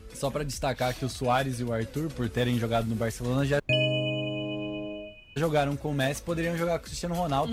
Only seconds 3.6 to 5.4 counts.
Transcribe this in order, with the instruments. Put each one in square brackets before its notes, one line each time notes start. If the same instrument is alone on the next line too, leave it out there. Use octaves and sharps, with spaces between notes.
[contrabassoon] G#2 [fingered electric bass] C3 [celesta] D#5 [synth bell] D#7 F#7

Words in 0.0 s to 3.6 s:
Só pra destacar que o Soares e o Arthur, por terem jogado no Barcelona, já